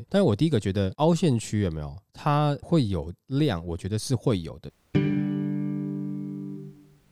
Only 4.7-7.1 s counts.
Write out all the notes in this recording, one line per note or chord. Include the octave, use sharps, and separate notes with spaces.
D3 G3